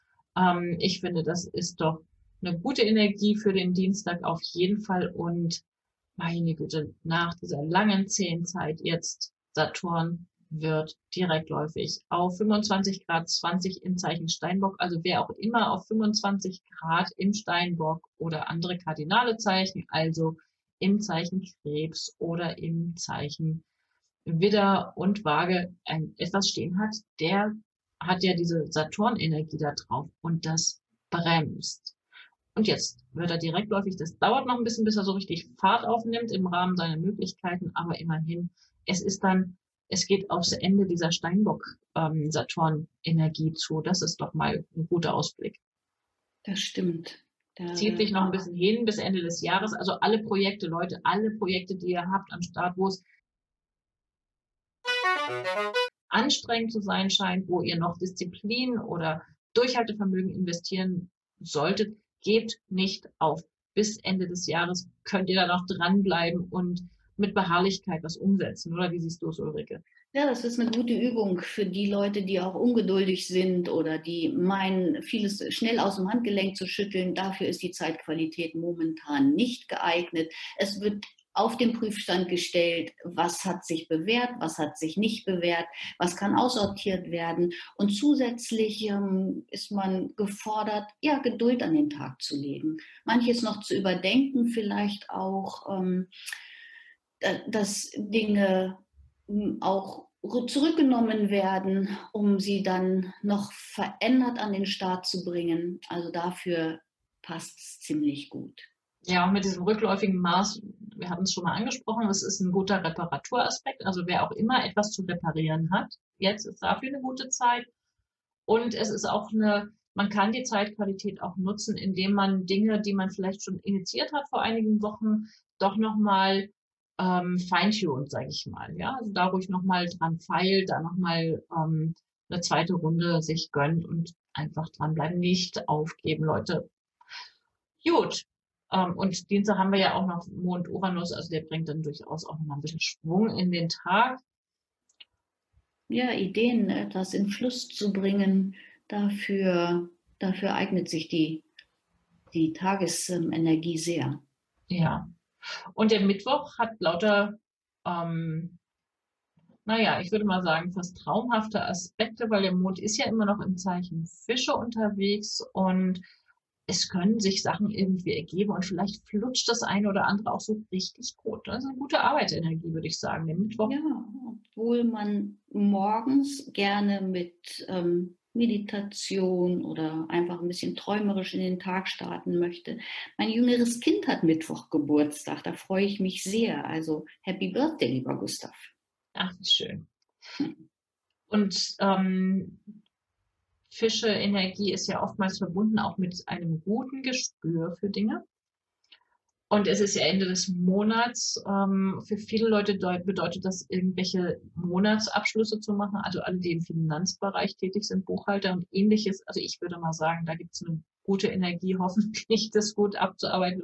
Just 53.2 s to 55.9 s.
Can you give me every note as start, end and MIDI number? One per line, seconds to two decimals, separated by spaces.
54.85 55.01 71
55.03 55.15 66
55.16 55.26 62
55.28 55.38 47
55.44 55.51 54
55.56 55.67 56
55.74 55.83 71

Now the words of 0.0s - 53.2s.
Ähm, ich finde, das ist doch eine gute Energie für den Dienstag auf jeden Fall und meine Güte, nach dieser langen zehn Zeit jetzt Saturn wird direktläufig auf 25 Grad 20 im Zeichen Steinbock. Also wer auch immer auf 25 Grad im Steinbock oder andere kardinale Zeichen, also im Zeichen Krebs oder im Zeichen Widder und Waage ein, etwas stehen hat, der hat ja diese Saturn-Energie da drauf und das bremst. Und jetzt wird er direktläufig. Das dauert noch ein bisschen, bis er so richtig Fahrt aufnimmt im Rahmen seiner Möglichkeiten, aber immerhin, es ist dann es geht aufs Ende dieser Steinbock-Saturn-Energie ähm, zu. Das ist doch mal ein guter Ausblick. Das stimmt. Da Zieht sich noch ein bisschen hin bis Ende des Jahres. Also alle Projekte, Leute, alle Projekte, die ihr habt am Start, wo es